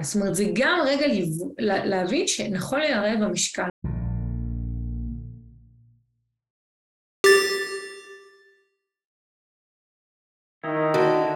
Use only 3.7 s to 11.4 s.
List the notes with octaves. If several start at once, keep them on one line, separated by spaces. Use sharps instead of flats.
A#1 A#2 D3
G4 A6
D#3 D#4 E4
D3 F#4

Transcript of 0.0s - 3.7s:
זאת אומרת, זה גם רגע להבין שנכון לי לרדת במשקל.